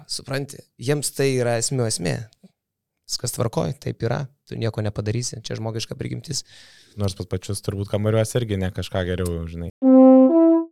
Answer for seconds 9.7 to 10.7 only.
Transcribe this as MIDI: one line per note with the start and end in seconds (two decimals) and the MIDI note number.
9.83 10.25 60
10.30 10.58 64